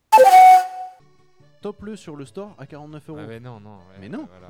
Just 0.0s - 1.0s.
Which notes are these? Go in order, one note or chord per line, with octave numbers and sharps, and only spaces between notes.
A5
C5
G5
F#5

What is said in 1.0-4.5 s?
Top le sur le store à 49 euros. Ah ouais, non, non. ouais, mais non, voilà.